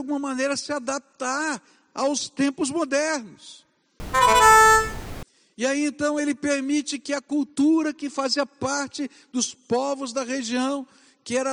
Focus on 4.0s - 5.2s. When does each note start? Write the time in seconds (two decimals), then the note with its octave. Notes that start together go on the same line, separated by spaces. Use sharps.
4.14 C4
4.21 B4
4.27 A3
4.34 B4
4.41 A4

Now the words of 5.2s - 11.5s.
E aí então ele permite que a cultura que fazia parte dos povos da região que era